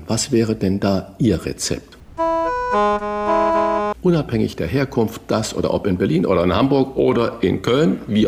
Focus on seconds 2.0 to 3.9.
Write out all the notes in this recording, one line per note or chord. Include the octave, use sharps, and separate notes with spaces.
E4
B4
G#3
G#3
E4
G#3